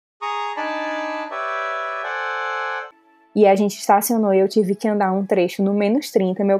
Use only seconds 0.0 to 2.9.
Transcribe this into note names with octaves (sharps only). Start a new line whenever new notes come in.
G#4 A#5 C#6 D#6
D4 D#4 D5 G#5 A5 B5
G4 B4 C#5 D5 E5
A4 C5 D5 F#5 G#5